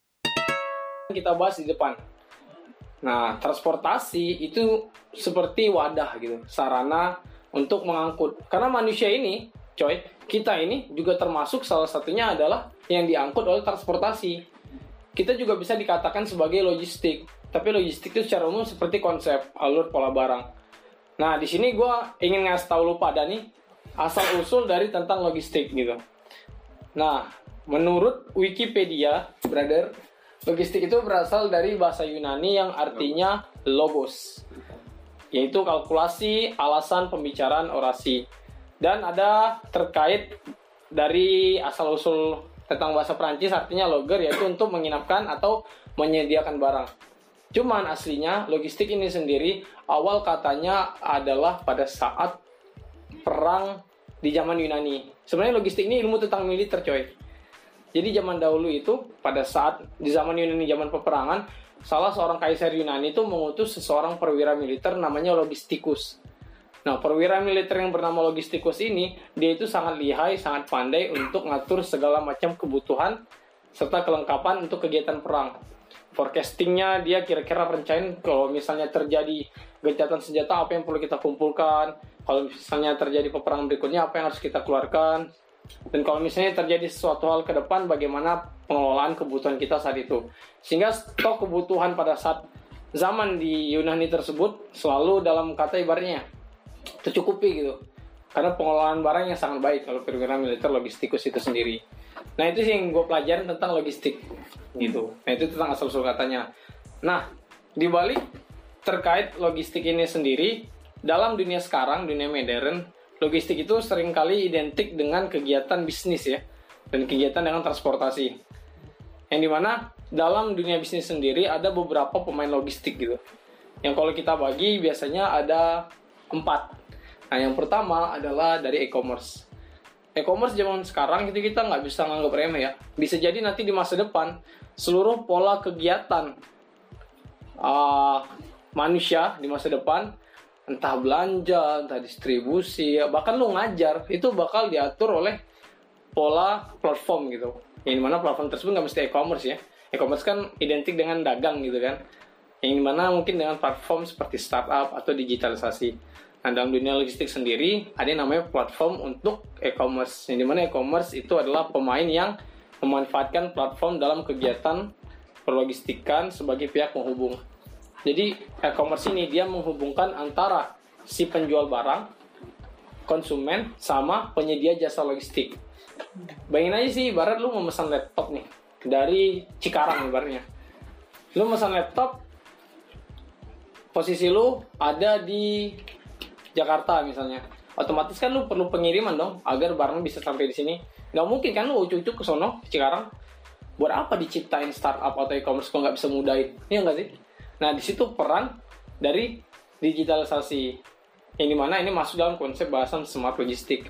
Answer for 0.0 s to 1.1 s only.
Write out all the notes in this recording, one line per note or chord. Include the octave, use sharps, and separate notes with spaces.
A#5
E5
C#5